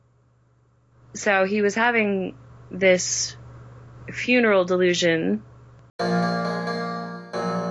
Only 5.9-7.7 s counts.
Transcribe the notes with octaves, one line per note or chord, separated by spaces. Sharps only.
A#1 A#2 F3 A#3
A#3
G#3
A#3
A#1 A#2 F#3